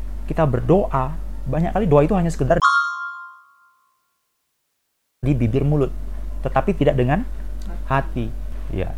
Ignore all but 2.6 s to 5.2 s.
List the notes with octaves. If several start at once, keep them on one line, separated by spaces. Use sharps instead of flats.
C6 C#6 D#6 F6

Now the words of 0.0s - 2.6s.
kita berdoa, banyak kali doa itu hanya sekedar